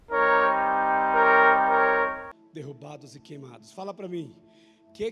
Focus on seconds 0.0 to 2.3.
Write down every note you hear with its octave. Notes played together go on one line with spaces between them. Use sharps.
G3 C4 D#4 G4 A#4 C#5
A#4 C#5
A#4 C#5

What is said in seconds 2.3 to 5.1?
derrubados e queimados. Fala para mim, o que